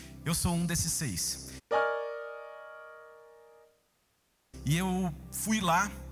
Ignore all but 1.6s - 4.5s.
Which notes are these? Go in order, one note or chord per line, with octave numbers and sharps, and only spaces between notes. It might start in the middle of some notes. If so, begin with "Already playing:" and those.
A#4 D5 D#5 G#5 C#6 F6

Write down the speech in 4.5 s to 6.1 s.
E eu fui lá